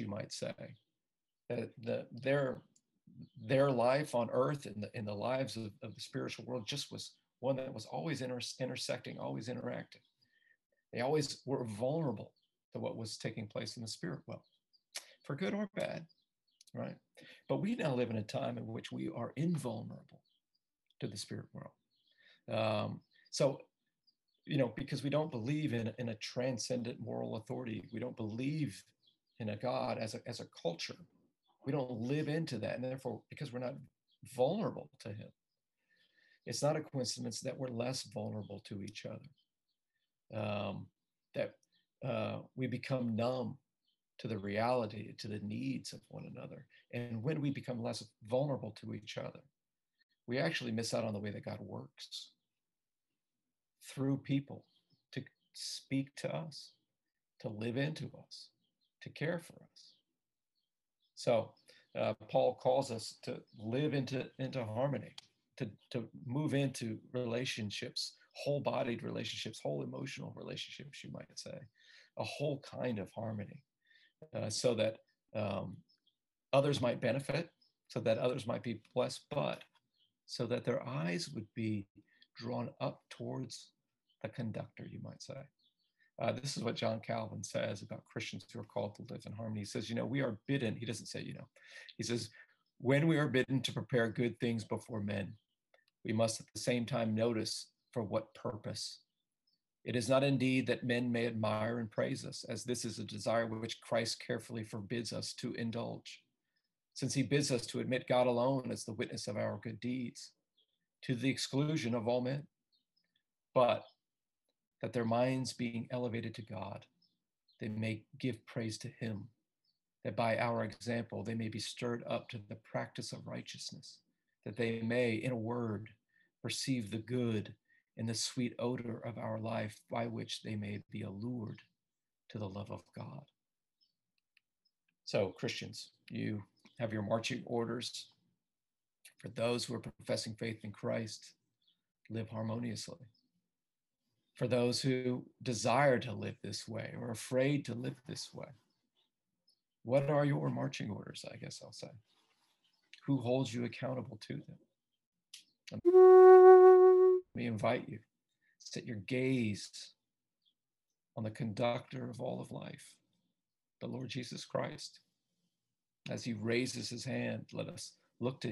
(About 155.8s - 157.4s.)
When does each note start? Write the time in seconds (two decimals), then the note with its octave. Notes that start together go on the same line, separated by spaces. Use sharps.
155.85 F4
155.92 F#4